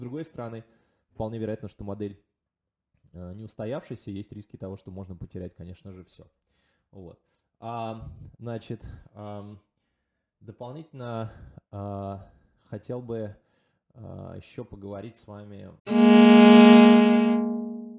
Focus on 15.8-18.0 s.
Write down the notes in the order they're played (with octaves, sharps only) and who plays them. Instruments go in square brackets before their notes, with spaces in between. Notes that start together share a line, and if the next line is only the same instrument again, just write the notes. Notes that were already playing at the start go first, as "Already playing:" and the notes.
[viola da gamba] G#3 A#3